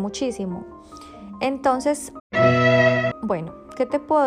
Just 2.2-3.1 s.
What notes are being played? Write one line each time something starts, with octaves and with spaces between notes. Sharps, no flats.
B2 E5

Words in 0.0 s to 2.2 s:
muchísimo. Entonces,